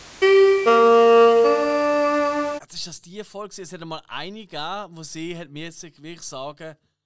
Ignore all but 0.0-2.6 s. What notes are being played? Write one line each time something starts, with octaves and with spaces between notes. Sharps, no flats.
G4
A#3
D4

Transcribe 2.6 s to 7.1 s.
Jetzt ist das die Folge. Es hat einmal eine gegeben, wo sie hat mir jetzt wirklich sagen,